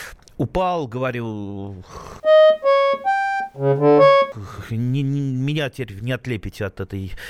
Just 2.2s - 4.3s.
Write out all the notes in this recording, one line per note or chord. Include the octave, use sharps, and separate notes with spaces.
D#5
C#5
G5
C#3
D3
C#5